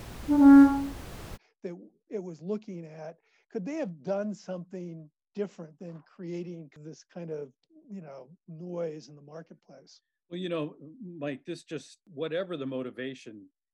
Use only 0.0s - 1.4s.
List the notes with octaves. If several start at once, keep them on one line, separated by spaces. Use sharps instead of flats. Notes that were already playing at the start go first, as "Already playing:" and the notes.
D4
C#4